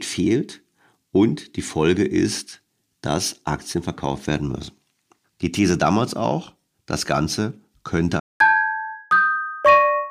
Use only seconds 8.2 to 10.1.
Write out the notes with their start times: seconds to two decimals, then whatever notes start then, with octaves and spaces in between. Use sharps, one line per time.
8.40 A5 G6 G#6
9.11 D#6 G6
9.65 D5 C#6 A#6 D#7